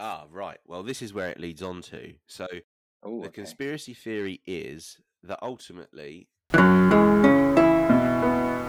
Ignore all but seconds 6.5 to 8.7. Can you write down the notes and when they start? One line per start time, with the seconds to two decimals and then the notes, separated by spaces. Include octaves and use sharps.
6.54 E3
6.58 F#2 F#3
6.91 E3 G#3
7.23 C#3 C#4
7.57 E3 E4
7.89 B2
8.22 B3